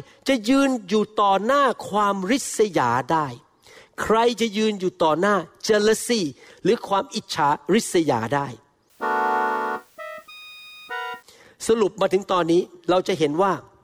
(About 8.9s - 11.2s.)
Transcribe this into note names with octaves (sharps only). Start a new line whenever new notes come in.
A3 B3 D4 F#4 A#4
D#5 E5
D#6
A#4 B4 F#5 A#5